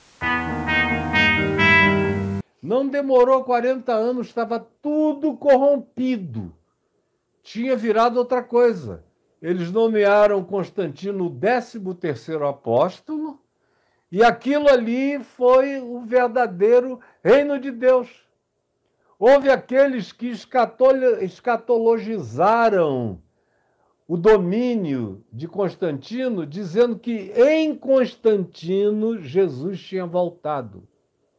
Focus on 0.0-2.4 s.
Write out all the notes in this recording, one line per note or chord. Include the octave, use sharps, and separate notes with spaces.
E2 B3
D#3 A#3
E2 D#4
D#3 A#3
G2 D#4
D#3 G3
G2 E4
D#3 G3
G2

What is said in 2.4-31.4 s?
Não demorou 40 anos, estava tudo corrompido. Tinha virado outra coisa. Eles nomearam Constantino o 13º apóstolo, e aquilo ali foi o verdadeiro reino de Deus. Houve aqueles que escatologizaram o domínio de Constantino, dizendo que em Constantino Jesus tinha voltado.